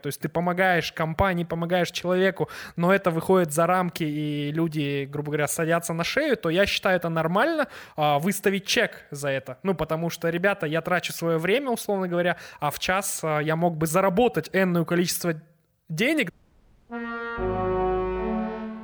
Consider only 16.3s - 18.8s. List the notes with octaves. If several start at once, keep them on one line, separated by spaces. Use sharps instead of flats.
A#3
G#1 F#3 F#4
A3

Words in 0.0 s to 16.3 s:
то есть ты помогаешь компании, помогаешь человеку, но это выходит за рамки, и люди, грубо говоря, садятся на шею, то я считаю это нормально а, выставить чек за это. Ну, потому что, ребята, я трачу свое время, условно говоря, а в час а, я мог бы заработать энное количество денег,